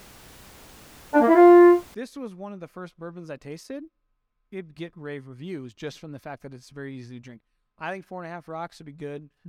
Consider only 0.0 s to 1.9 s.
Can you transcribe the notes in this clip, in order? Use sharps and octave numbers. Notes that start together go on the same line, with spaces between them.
D4
A#3
E4
F4